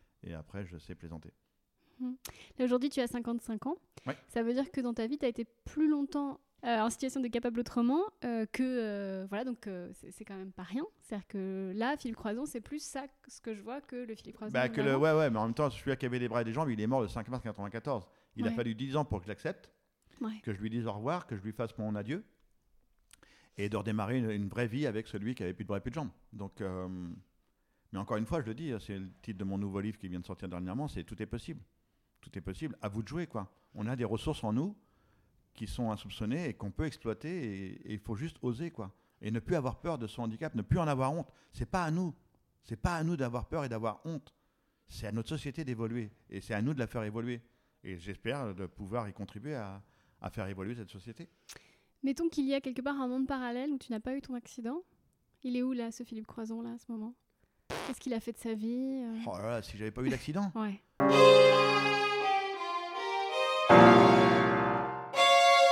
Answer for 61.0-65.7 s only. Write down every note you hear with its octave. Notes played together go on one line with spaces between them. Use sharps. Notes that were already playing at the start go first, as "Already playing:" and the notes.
Already playing: C#3 G3 C#4
G#4 C5
G#4
G4
F4
G4 A#4
C5 D#5
C2 A#2 F3 C#5 F5
C#5 F5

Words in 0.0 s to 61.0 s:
Et après, je sais plaisanter. Là, Aujourd'hui, tu as 55 ans. Ouais. Ça veut dire que dans ta vie, tu as été plus longtemps euh, en situation de capable autrement euh, que. euh, voilà, donc c'est c'est quand même pas rien. C'est-à-dire que là, Philippe Croison, c'est plus ça ce que je vois que le Philippe Croison. Bah, que le, ouais, ouais, mais en même temps, celui qui avait des bras et des jambes, il est mort le 5 mars 94. Il a fallu 10 ans pour que je l'accepte, Ouais. que je lui dise au revoir, que je lui fasse mon adieu, et de redémarrer une, une vraie vie avec celui qui avait plus de bras et plus de jambes. Donc, mais encore une fois, je le dis, c'est le titre de mon nouveau livre qui vient de sortir dernièrement, c'est Tout est possible. Tout est possible. À vous de jouer, quoi. On a des ressources en nous qui sont insoupçonnées et qu'on peut exploiter, et il faut juste oser, quoi. Et ne plus avoir peur de son handicap, ne plus en avoir honte. C'est pas à nous. C'est pas à nous d'avoir peur et d'avoir honte. C'est à notre société d'évoluer. Et c'est à nous de la faire évoluer. Et j'espère de pouvoir y contribuer à, à faire évoluer cette société. Mettons qu'il y a quelque part un monde parallèle où tu n'as pas eu ton accident. Il est où là, ce Philippe Croison, là, à ce moment? Qu'est-ce qu'il a fait de sa vie euh? Oh là là, si j'avais pas eu d'accident, Ouais.